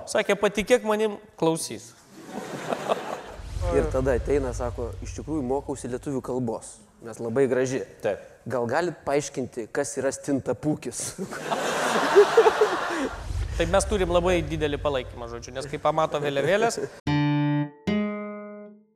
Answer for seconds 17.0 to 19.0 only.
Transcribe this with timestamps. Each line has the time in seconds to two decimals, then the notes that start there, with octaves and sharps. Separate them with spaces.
17.07 D3
17.87 G#3